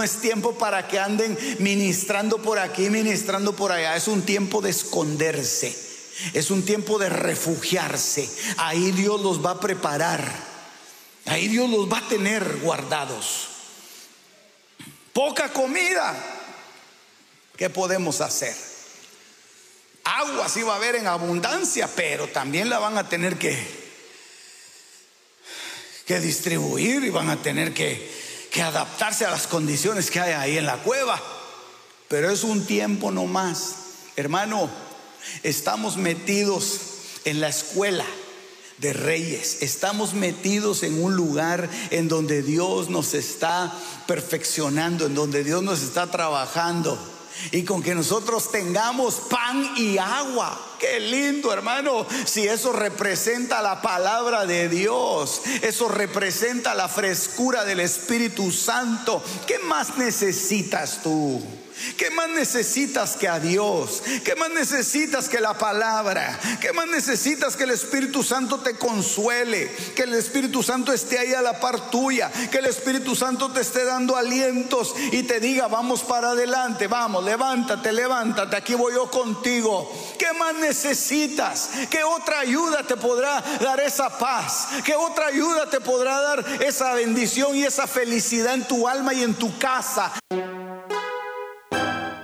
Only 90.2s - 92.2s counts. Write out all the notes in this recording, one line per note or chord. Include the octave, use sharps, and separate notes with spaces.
F#3
G#4 B4
E2 G#2 G5 E6 G6 G#6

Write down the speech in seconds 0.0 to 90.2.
es tiempo para que anden ministrando por aquí, ministrando por allá. Es un tiempo de esconderse. Es un tiempo de refugiarse. Ahí Dios los va a preparar. Ahí Dios los va a tener guardados. Poca comida. ¿Qué podemos hacer? Agua sí va a haber en abundancia, pero también la van a tener que, que distribuir y van a tener que, que adaptarse a las condiciones que hay ahí en la cueva. Pero es un tiempo no más. Hermano, estamos metidos en la escuela de reyes. Estamos metidos en un lugar en donde Dios nos está perfeccionando, en donde Dios nos está trabajando y con que nosotros tengamos pan y agua. Qué lindo, hermano. Si eso representa la palabra de Dios, eso representa la frescura del Espíritu Santo. ¿Qué más necesitas tú? ¿Qué más necesitas que a Dios? ¿Qué más necesitas que la palabra? ¿Qué más necesitas que el Espíritu Santo te consuele? Que el Espíritu Santo esté ahí a la par tuya. Que el Espíritu Santo te esté dando alientos y te diga, vamos para adelante, vamos, levántate, levántate, aquí voy yo contigo. ¿Qué más necesitas? ¿Qué otra ayuda te podrá dar esa paz? ¿Qué otra ayuda te podrá dar esa bendición y esa felicidad en tu alma y en tu casa?